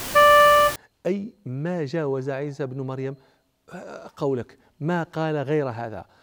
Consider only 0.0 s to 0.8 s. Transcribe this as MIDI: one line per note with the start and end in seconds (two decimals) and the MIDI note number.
0.15 0.67 74